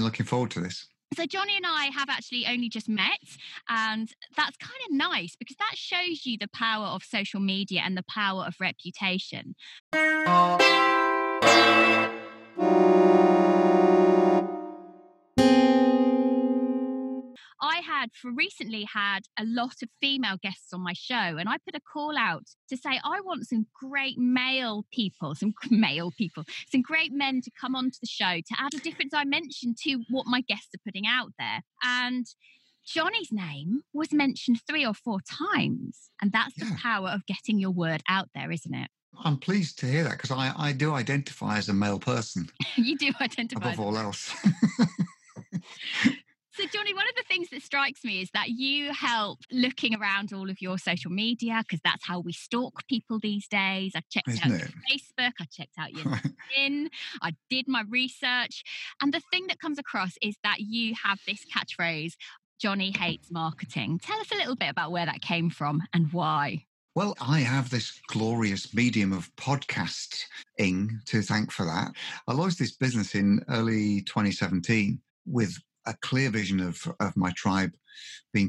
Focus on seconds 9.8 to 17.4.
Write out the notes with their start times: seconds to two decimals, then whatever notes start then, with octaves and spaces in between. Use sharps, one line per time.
9.93 D#4
10.26 F3
10.59 E4 G4 C5
11.42 A2 C4 E4
12.58 F#3 G3 D#4 F4 F#4
15.38 B3 C4 G#4